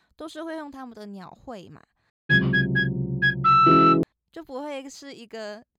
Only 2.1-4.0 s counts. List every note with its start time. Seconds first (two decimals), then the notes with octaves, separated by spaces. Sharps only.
2.29 C#2 C3 F#3 G#6
2.52 G#6
2.75 G#6
3.21 G#6
3.44 E6
3.66 E3 G#3 C#4 F#4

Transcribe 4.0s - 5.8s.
就不会是一个